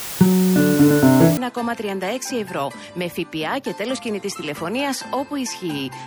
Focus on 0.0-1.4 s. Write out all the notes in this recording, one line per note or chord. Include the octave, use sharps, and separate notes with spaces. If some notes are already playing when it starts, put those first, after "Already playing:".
F#3
D3 D4
D3
D4
C3
E3